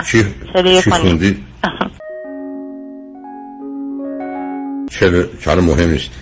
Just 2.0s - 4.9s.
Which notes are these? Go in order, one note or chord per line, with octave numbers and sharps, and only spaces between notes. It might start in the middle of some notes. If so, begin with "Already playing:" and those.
Already playing: D#5
F#4
C#4
F#4
A#3
C#4 F#4
A#3
C#4 F#4
A#3 F#5
G#5
C#4 G#4
A#3
C#4 G#4
C#4
F#4
C#5
C#4 D#5
F#4 F#5
C#4 G#5
G#4
C#4